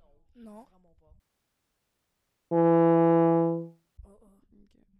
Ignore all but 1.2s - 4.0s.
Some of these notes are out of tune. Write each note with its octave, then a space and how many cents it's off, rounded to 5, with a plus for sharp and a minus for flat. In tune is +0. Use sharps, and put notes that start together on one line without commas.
E3 +20